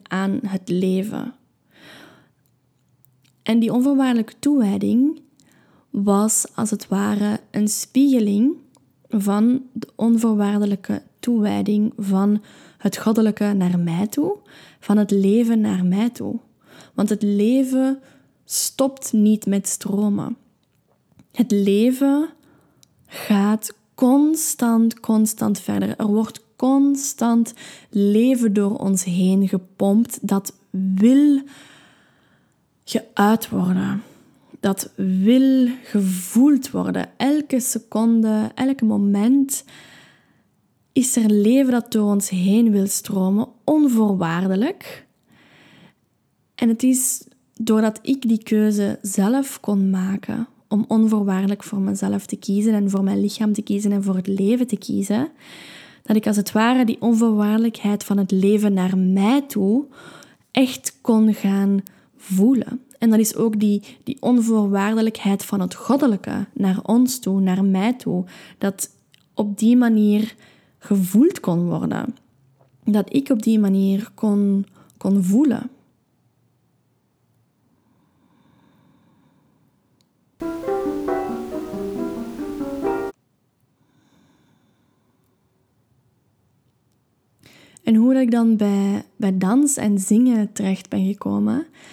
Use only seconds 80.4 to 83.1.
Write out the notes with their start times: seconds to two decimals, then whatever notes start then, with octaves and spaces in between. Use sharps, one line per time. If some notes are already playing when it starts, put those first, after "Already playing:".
80.42 E4
80.63 G4 C5
80.86 D4
81.08 F#4 B4 E5 G5
81.29 A#3
81.52 D#4 F#4 A#4 D#5
81.73 G3
81.96 B3 E4
82.17 A#3
82.39 D4 G4
82.60 C#4
82.82 E4 G4 A#4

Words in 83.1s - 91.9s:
En hoe dat ik dan bij, bij dans en zingen terecht ben gekomen,